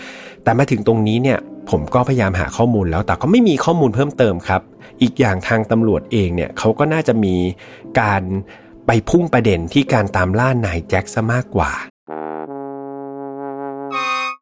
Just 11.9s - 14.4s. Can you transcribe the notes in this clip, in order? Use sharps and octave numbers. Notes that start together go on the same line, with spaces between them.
D#2
C#3
C4 C#6 D#6